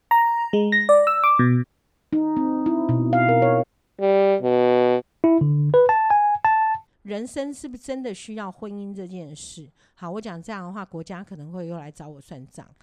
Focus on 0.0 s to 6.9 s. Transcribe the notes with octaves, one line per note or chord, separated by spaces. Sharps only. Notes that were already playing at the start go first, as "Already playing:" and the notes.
A#5
G#3
A#6
D5
E6
D6
B2
D#4
C4
E4
B2
F5
A#4
C#5
G3
B2
E4
D3
B4
A5
G#5
A5